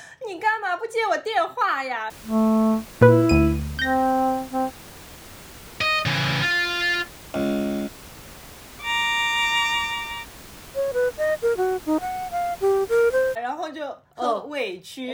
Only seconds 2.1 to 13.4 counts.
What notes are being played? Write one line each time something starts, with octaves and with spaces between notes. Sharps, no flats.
A3
A#2 E4 B4
D2 D#7
C4 G6 A#6
C4
D#5
C#3 E3
F4
C#2
A#5 D6
C#5
B4
D#5
A#4
F#4
D#4
F#5
F5
G4
A#4
C5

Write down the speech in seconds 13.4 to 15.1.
然后就哦很委屈。